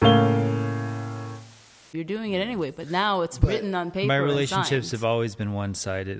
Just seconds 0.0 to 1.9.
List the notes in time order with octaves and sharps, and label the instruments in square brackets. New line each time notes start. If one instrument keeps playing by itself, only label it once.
[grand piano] A2 C#3 A#3 F5 G7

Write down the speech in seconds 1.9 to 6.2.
You're doing it anyway, but now it's written on paper. My relationships signed. have always been one sided.